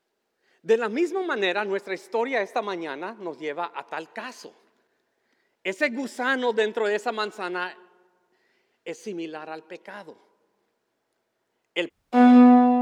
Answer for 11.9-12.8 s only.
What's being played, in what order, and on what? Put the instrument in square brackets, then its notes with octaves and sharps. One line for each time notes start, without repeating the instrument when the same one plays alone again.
[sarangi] B3